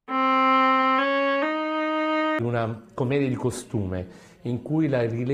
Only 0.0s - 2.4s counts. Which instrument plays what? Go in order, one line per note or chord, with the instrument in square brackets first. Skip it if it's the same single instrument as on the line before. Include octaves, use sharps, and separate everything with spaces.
[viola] C4
C#4
D#4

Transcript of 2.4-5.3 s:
una commedia di costume in cui la, il